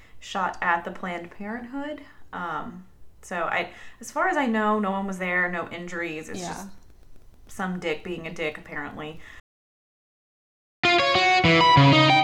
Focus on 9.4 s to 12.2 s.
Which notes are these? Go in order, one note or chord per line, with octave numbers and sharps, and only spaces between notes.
F4
C#5
F#4
E3
B5
C#3
D#4
G5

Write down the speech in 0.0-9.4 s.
shot at the Planned Parenthood. Um, so I, as far as I know, no one was there. No injuries. It's Yeah. just some dick being a dick, apparently.